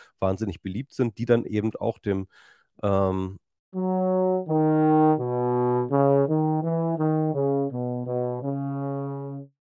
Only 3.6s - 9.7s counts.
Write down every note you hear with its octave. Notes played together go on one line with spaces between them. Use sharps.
F#3
D#3
B2
C#3
D#3
E3
D#3
C#3
B2
B2
C#3